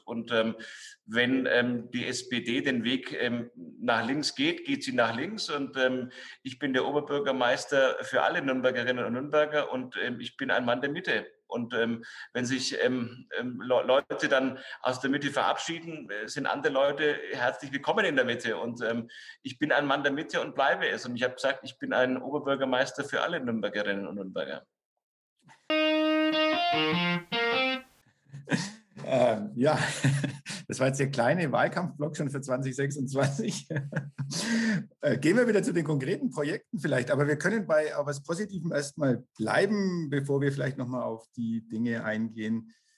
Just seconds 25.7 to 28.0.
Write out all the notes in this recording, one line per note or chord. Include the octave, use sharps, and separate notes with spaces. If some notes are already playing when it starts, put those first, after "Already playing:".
Already playing: D#4
D#4
F4
D#3
F3
A#3
C4